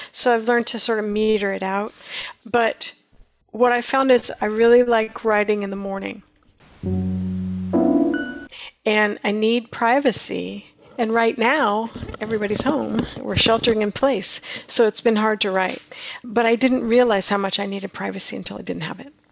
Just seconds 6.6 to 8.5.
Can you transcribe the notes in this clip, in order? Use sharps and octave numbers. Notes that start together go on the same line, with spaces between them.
F#2 F#3
A#3 B3 C#4 D4 E4 F4
F#6